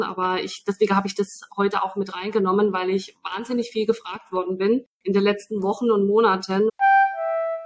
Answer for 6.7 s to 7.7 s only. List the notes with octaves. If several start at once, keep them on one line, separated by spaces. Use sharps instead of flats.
G5
E5